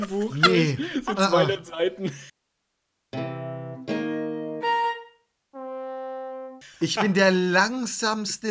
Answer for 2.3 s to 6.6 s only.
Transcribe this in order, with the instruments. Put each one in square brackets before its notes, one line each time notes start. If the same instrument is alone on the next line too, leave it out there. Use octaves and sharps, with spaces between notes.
[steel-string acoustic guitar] C3 E3
D#3 A#3 D#5
[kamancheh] A#4 A#5
[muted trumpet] C4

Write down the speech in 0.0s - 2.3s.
Buch Nee. so Ah, ah. 200 Seiten.